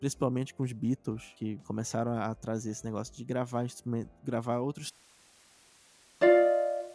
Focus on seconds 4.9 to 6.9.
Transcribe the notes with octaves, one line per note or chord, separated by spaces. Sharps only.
F4 D5 D#5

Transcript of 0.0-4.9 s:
Principalmente com os Beatles, que começaram a, trazer esse negócio de gravar instrumento, gravar outros